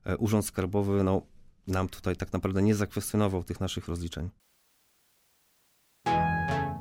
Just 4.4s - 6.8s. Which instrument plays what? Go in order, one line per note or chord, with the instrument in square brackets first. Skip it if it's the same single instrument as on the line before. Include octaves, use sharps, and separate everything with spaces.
[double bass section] F#1 E2 [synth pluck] B2 E3 G#3 [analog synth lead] G#5
[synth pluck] C#3 A3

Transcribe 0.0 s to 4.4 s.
Urząd Skarbowy no, nam tutaj tak naprawdę nie zakwestionował tych naszych rozliczeń.